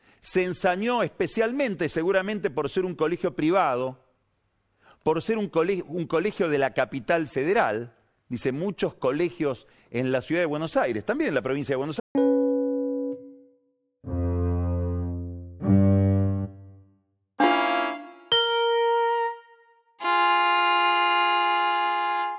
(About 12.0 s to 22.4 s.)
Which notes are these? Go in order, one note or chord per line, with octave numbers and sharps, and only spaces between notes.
C#4 B4
F2
G2
A#3 C#4 D4 E4 F4 F5
A#4 G7
F4 G#4